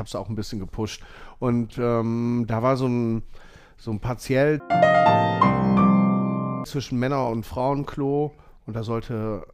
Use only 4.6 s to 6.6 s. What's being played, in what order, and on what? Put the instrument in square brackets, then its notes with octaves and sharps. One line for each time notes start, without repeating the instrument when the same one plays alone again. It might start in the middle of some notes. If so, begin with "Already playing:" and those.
Already playing: [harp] C4 F4
[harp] C3 F3 A3 D4 [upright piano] F5
[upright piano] D#5
F5
[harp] A2 F3 A#3 D4 G4 [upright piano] A5
[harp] C2 C3 G3 C4 [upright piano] C6
[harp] C3 F3 [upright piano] D6